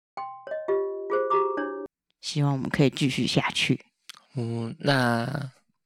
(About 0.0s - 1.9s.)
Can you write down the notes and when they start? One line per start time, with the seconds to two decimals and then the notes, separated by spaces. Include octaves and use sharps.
0.17 G5 C6
0.47 C#5 D#5
0.68 F4 G4 D#5
1.10 F4 G#4 C5
1.30 F#4 G4 A#5 D6
1.57 D4 E4 C#5